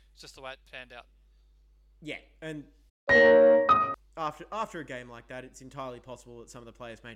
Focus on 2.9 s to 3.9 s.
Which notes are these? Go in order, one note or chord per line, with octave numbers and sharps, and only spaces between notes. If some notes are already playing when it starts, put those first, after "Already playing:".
A#3 D#4 A#4 C#5 A#6
D#6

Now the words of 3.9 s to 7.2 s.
after after a game like that, it's entirely possible that some of the players may